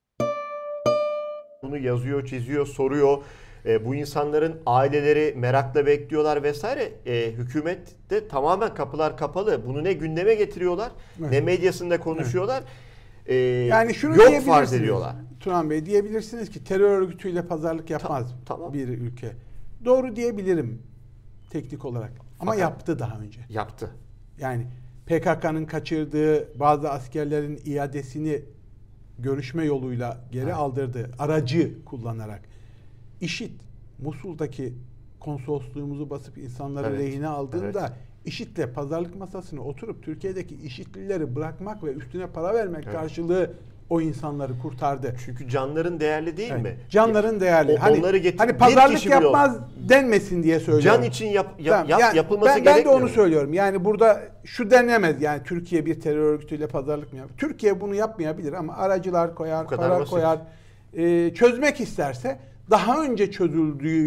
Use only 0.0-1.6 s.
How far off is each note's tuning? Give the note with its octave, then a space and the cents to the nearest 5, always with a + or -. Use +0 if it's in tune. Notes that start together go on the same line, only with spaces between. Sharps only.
D5 +0
D5 +25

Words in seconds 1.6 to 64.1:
bunu yazıyor, çiziyor, soruyor. E, bu insanların aileleri merakla bekliyorlar vesaire. E, hükümet de tamamen kapılar kapalı. Bunu ne gündeme getiriyorlar, Evet. ne medyasında konuşuyorlar. E, yani şunu yok farz ediyorlar. Turan Bey diyebilirsiniz ki terör örgütüyle pazarlık yapmaz tamam. bir ülke. Doğru diyebilirim teknik olarak. Ama Fakat- yaptı daha önce. Yaptı. Yani PKK'nın kaçırdığı bazı askerlerin iadesini görüşme yoluyla geri Evet. aldırdı. Aracı kullanarak. İşit Musul'daki konsolosluğumuzu basıp insanları Evet. lehine aldığında Evet. IŞİD'le pazarlık masasına oturup Türkiye'deki IŞİD'lileri bırakmak ve üstüne para vermek Evet. karşılığı o insanları kurtardı. Çünkü canların değerli değil Evet. mi? Canların değerli. O- hani, onları getir- hani pazarlık yapmaz denmesin diye söylüyorum. Can için yap, yap- Tamam, yap- yani yapılması ben, ben de onu söylüyorum. Yani burada şu denemez. Yani Türkiye bir terör örgütüyle pazarlık mı yapar? Türkiye bunu yapmayabilir ama aracılar koyar, para basit. koyar. Ee, çözmek isterse daha önce çözüldüğü